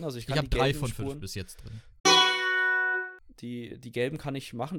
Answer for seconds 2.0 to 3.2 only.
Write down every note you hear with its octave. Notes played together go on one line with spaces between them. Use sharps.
F#4 B4